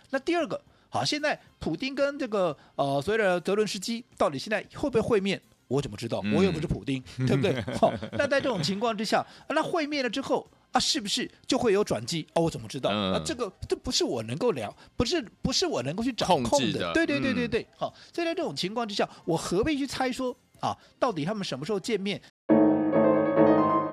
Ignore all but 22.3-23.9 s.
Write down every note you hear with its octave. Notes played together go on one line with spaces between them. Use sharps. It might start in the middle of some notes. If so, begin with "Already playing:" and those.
G#2 D#3 A3 D#4 C#5
G#2 D#3 A3 D#4 C#5
C5
C#5
C#5
G#2 D#3 A3 D#4 C#5
D#5
C6
C6